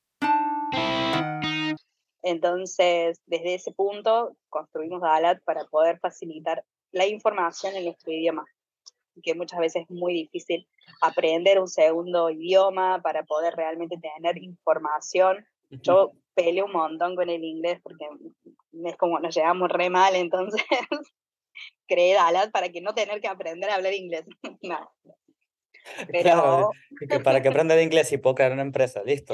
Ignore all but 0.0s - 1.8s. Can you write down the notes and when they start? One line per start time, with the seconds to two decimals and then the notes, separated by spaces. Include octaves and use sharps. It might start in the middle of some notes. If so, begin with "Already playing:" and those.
0.22 D4 D#4 A5
0.73 C4 E4
1.13 D#3 F#5
1.44 D#4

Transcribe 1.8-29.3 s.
Entonces, desde ese punto, construimos DALAT para poder facilitar la información en nuestro idioma, que muchas veces es muy difícil aprender un segundo idioma para poder realmente tener información. Yo peleo un montón con el inglés porque es como nos llevamos re mal, entonces creé DALAT para que no tener que aprender a hablar inglés. no, Claro, para que aprenda inglés y puedo crear una empresa, listo.